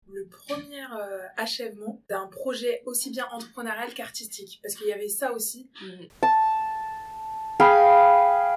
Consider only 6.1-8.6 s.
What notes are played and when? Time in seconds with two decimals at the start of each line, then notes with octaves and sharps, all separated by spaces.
6.23 A5
7.60 G#4 F5 G5 B5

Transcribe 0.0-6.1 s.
premier euh, achèvement d'un projet aussi bien entrepreneurial qu'artistique. Parce qu'il y avait ça aussi, mhm.